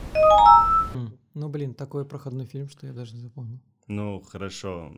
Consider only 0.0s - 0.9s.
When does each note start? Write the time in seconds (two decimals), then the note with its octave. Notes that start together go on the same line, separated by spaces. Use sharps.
0.15 D#5
0.23 D#6
0.30 G#5
0.38 A#5
0.46 E6